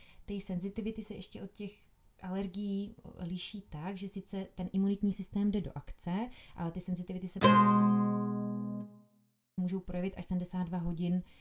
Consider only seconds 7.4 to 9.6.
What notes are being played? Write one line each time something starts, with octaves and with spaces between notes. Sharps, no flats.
B2 G#3 C5